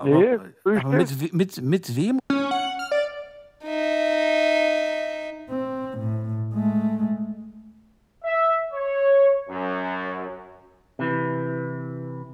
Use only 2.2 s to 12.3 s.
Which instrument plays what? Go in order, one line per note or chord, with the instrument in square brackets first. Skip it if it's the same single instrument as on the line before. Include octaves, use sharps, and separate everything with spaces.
[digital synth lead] C#4
F#5
F6
D5
[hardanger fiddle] D#4 E5
[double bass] C4
A2
G#3 A3
[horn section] E5
C#5
F#2
[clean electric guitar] C3 E3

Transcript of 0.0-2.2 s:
aber, nee, aber mit, mit, mit wem